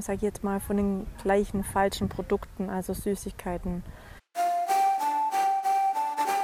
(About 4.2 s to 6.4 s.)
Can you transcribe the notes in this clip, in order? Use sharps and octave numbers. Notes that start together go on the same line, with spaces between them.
F5
G5
A5
G5
G5
A5
A5
G5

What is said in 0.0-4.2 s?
sage ich jetzt mal, von den gleichen falschen Produkten, also Süßigkeiten,